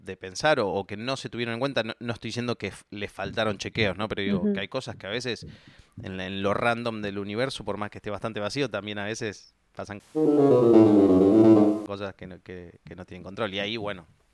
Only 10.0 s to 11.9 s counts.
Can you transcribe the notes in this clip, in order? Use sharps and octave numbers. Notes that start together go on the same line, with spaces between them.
D#3
D3
C#3
B2
A#2
A2
G#2
G2
F#2
G2
A2
A2
G#2